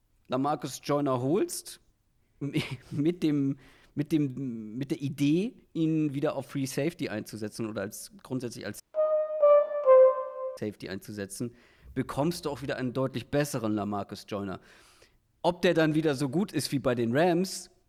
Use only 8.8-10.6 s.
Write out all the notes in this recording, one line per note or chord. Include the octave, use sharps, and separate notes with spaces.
D#5
D5
C5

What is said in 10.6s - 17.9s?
Safety einzusetzen, bekommst du auch wieder einen deutlich besseren Lamarcus Joyner. Ob der dann wieder so gut ist wie bei den Rams,